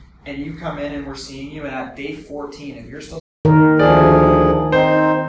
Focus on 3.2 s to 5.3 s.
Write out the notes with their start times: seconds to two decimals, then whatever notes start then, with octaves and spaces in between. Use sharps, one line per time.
3.45 D#3 A#4
3.79 D2 F3 G#4 D5
4.72 C4 D#4 C5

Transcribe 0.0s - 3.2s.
and you come in and we're seeing you, and at day 14, if you're still